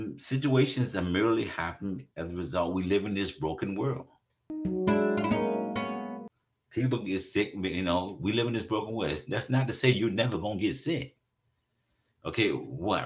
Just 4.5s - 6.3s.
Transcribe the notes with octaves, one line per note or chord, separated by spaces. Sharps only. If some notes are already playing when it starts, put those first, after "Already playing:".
Already playing: D#4
F#3
G#3 D4 E4
F4
E4
A#3 C#4 D#4
B3 C#4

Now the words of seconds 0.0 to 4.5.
situations that merely happen as a result, we live in this broken world.